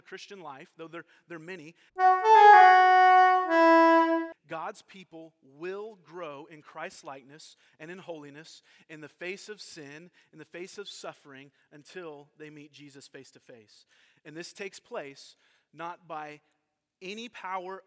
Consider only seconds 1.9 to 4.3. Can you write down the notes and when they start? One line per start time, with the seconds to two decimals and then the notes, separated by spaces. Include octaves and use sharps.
1.98 F#4
2.23 A4
2.36 G#4
2.54 F#4
3.45 E4